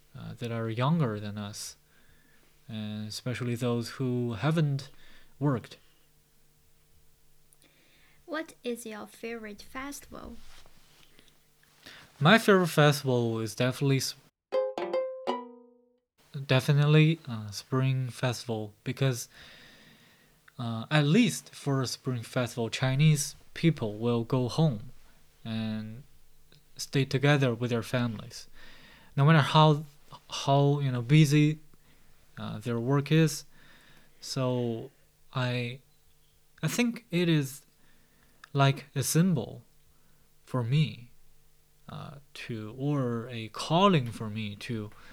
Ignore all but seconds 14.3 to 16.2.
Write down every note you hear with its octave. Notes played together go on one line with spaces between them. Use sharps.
G#4 C5
F3 G3
C5
B3 A#4 B5